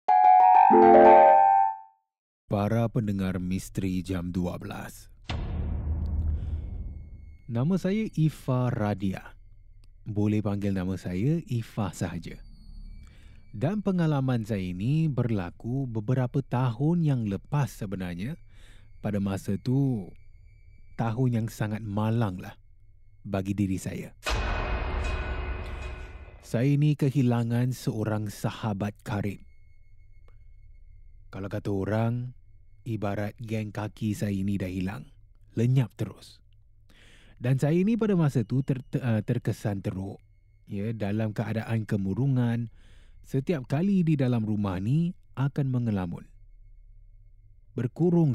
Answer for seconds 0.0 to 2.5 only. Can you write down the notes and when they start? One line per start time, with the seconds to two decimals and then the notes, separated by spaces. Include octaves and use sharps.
0.08 F#5 G#5
0.24 F#5 G#5
0.40 G#5 A#5
0.55 G5 A5
0.70 A3 C4 F4 A4
0.82 F5 G5
0.94 C#5 D#5
1.05 G5 A5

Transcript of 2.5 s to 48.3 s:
para pendengar Misteri Jam 12. Nama saya Ifa Radia. Boleh panggil nama saya Ifa sahaja. Dan pengalaman saya ini berlaku beberapa tahun yang lepas sebenarnya. Pada masa tu tahun yang sangat malang lah bagi diri saya. Saya ini kehilangan seorang sahabat karib kalau kata orang, ibarat geng kaki saya ini dah hilang. Lenyap terus. Dan saya ini pada masa tu ter, ter, uh, terkesan teruk. Ya, dalam keadaan kemurungan, setiap kali di dalam rumah ni akan mengelamun. Berkurung